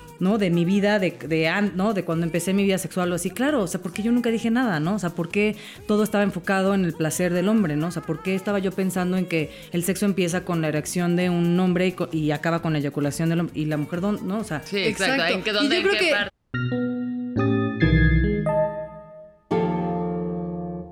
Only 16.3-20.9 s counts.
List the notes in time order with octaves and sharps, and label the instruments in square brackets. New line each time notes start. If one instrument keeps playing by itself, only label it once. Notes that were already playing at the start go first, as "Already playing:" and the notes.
[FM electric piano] B2 F6 A#6
B3
A2 C#4 G4 D#6 A6
B1 D#3 E3 G#6 A6 C7
G#3
D#5 A5
[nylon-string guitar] D#2 F3 G4 A4 F5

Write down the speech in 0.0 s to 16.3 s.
¿no? De mi vida, de, de, an- ¿no? de cuando empecé mi vida sexual o así, claro, o sea, ¿por qué yo nunca dije nada, ¿no? O sea, ¿por qué todo estaba enfocado en el placer del hombre, ¿no? O sea, ¿por qué estaba yo pensando en que el sexo empieza con la erección de un hombre y, co- y acaba con la eyaculación del hombre y la mujer, ¿dónde? ¿no? O sea, Sí, exacto. ¿En qué, dónde, y yo en creo qué que parte?